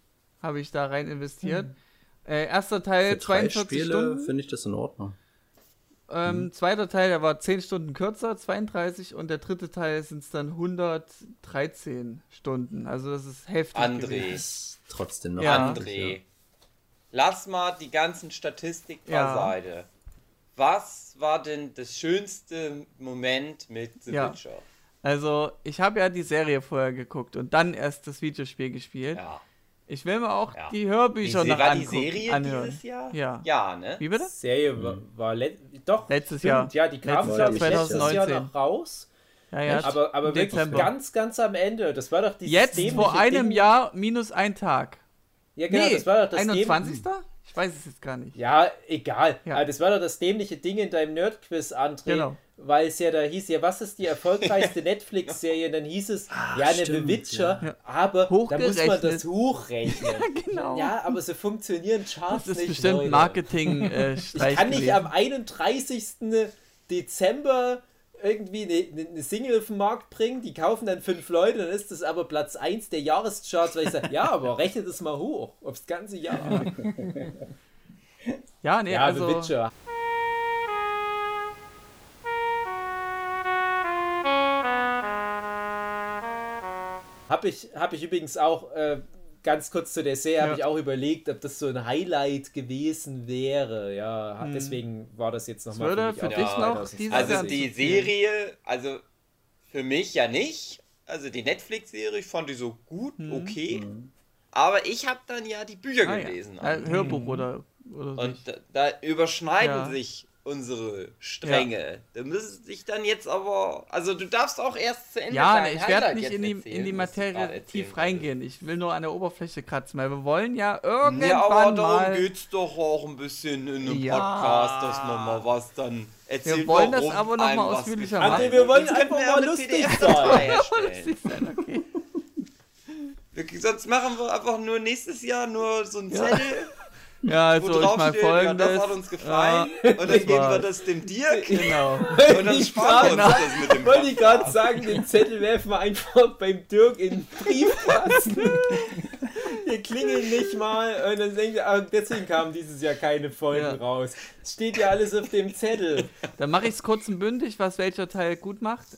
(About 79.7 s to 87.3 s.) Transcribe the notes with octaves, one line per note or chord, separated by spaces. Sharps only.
A#4
G#4
A#4
F#4
F#4
F4
C#4
B3
G#3
G#3
A#3
F#3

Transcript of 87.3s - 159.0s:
Habe ich, hab ich übrigens auch, äh, ganz kurz zu der Serie, habe Ja. ich auch überlegt, ob das so ein Highlight gewesen wäre. Ja, Hm. deswegen war das jetzt nochmal mich für auch dich Ja, noch 2020. dieses Also Jahr die. Serie, also für mich ja nicht. Also die Netflix-Serie, ich fand die so gut, okay. Aber ich habe dann ja die Bücher Ah, ja. gelesen. Äh, Hörbuch oder, oder Und da, da überschneiden Ja. sich unsere Stränge. Du müsstest dich dann jetzt aber. Also du darfst auch erst zu Ende Ja, dein ich werde nicht in die, erzählen, in die Materie tief reingehen. Ich will nur an der Oberfläche kratzen, weil wir wollen ja irgendwann Ja, aber darum mal... geht's doch auch ein bisschen in einem Ja. Podcast, dass man mal was dann erzählt. Wir wollen das aber noch einem mal was ausführlicher machen. hat. wir wollen einfach wir mal lustig sein. erstellen. okay. Sonst machen wir einfach nur nächstes Jahr nur so einen Zettel, Ja, wo also ich mal steht, ja, folgendes. das hat uns gefallen. Ja, und dann geben wir war's. das dem Dirk. Genau. Und dann Ich sparen wir uns das mit dem Wollte ich gerade sagen, den Zettel werfen wir einfach beim Dirk in den Briefkasten. Wir klingeln nicht mal und dann denkt er, ah, deswegen kamen dieses Jahr keine Folgen Ja. raus. Es steht ja alles auf dem Zettel. Dann mache ich es kurz und bündig, was welcher Teil gut macht.